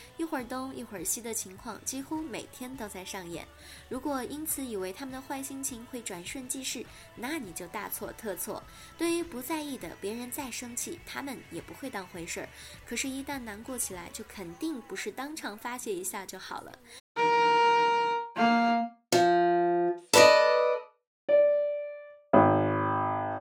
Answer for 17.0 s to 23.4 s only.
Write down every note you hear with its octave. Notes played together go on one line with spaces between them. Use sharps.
A#4
A#3 F5
F3
A4 B4 C5 D5 D#5
D5
G#1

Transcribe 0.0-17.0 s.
一会儿东一会儿西的情况几乎每天都在上演。如果因此以为他们的坏心情会转瞬即逝，那你就大错特错。对于不在意的，别人再生气，他们也不会当回事儿。可是，一旦难过起来，就肯定不是当场发泄一下就好了。